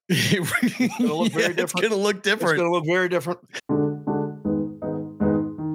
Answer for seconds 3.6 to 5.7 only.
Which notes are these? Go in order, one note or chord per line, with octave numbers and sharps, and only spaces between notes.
D3 G#3 D4 F#4
D3 G#3 D4 F#4
G#2 D#3 G#3 B3 D#4
G#2 D#3 G#3 B3 D#4
G#2 D#3 G#3 B3 D#4
D#3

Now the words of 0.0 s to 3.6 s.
it's gonna look very It's different. gonna look It's different. going to look very different.